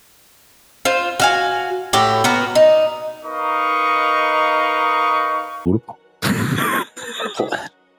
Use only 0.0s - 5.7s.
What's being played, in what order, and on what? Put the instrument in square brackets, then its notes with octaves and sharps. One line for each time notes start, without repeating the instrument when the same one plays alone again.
[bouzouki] F4 C5
F#4 F5 G#5
A2 F#4 G4
B3 F#4 A#4
D#4
[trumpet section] D#4 A#4 B4 D#5 F5 C#6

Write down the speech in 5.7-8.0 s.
grupo.